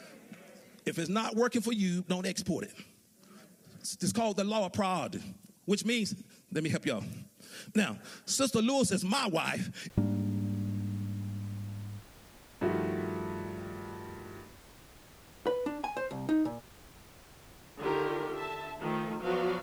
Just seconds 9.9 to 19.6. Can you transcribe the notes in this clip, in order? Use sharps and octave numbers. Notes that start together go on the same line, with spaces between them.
G#2 G3 A#3 D4
G2 D#3 F3 A3 F#4
B4
D4
G#5
C5
C2
D#4
A#2
D3 D#3 F4 G4 A#4
D3 E5 A5
D#3 F3 A3 A4
F3 F#3 B3 F#4 D5 F5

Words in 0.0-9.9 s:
If it's not working for you, don't export it. It's called the law of priority, which means, let me help y'all. Now, Sister Lewis is my wife.